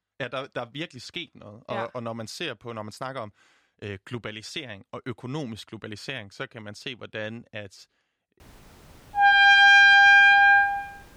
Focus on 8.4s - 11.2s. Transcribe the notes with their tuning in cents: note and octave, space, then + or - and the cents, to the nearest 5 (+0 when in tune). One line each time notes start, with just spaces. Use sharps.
G5 +35